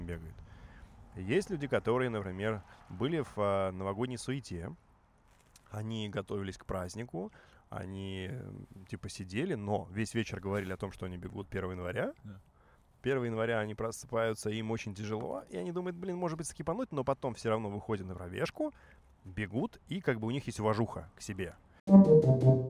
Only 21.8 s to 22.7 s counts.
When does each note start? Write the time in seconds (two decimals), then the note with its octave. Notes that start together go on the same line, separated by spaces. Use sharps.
21.90 G3
22.07 D#3
22.24 C3
22.43 C3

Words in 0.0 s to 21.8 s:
бегает. Есть люди, которые, например, были в а, новогодней суете, они готовились к празднику, они, типа, сидели, но весь вечер говорили о том, что они бегут 1 января, 1 января они просыпаются, им очень тяжело, и они думают, блин, может быть, скипануть, но потом все равно выходят на пробежку, бегут, и как бы у них есть уважуха к себе.